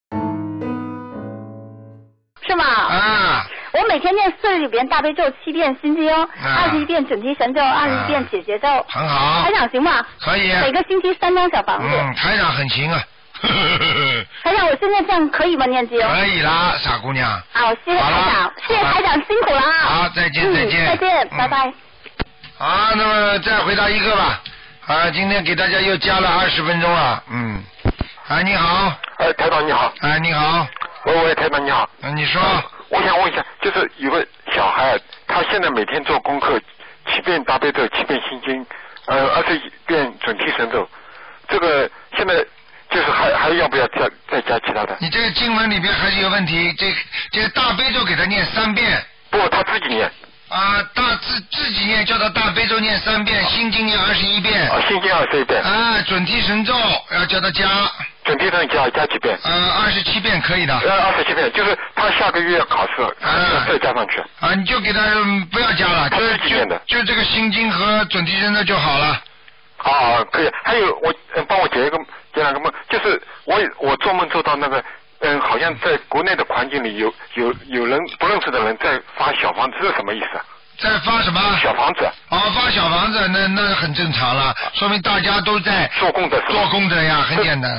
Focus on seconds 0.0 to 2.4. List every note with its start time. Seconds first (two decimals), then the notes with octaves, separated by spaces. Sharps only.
0.12 G#2 E3 G#3 A3 A4
0.61 B3 B4
1.11 A2 G#3 C#4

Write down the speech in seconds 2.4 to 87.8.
是吗？啊。我每天念四十九遍大悲咒，七遍心经，二十一遍准提神咒，二十一遍解结咒。啊很好台长行吗？可以每个星期三张小房子。嗯，台长很行啊。台长，我现在这样可以吗？念经。可以啦，傻姑娘。好，谢谢台长，谢谢台长，辛苦了啊。好，再见，嗯再见。再见，拜拜。好，那么再回答一个吧。啊，今天给大家又加了二十分钟了，嗯。啊，你好。哎，台长你好。哎，你好。喂喂，台长你好。嗯，你说。我想问一下，就是有个小孩，他现在每天做功课，七遍大悲咒，七遍心经，呃，二十一遍准提神咒，这个现在就是还还要不要加再加其他的？你这个经文里边还是有问题，这这个大悲咒给他念三遍。不，他自己念。啊，大自自己念，叫他大悲咒念三遍，心经念二十一遍。啊，心经二十一遍。啊，准提神咒要叫他加。准提神加加几遍？呃，二十七遍可以的。呃，二十七遍，就是他下个月考试，再加上去。啊，你就给他嗯不要加了，就就就这个心经和准提神咒就好了。啊，可以。还有我呃帮我解一个解两个梦，就是我我做梦做到那个嗯，好像在国内的环境里有有有人不认识的人在发小房子，这是什么意思啊？在发什么？小房子。哦，发小房子，那那很正常了，说明大家都在做功德，做功德呀，很简单。